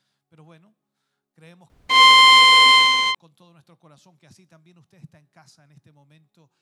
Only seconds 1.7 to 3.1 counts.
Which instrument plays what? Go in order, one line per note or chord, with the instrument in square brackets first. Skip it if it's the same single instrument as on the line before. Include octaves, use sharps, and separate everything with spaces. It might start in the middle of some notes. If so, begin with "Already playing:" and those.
[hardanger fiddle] C6